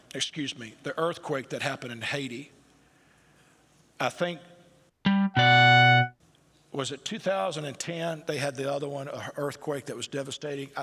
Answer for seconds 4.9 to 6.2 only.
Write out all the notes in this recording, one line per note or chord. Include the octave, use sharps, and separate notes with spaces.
G3
B2 D5 F#5